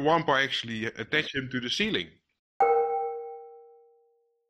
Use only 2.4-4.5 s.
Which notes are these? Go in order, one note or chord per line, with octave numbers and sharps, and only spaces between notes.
A#4 G5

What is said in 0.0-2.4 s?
Wampa actually attach him to the ceiling?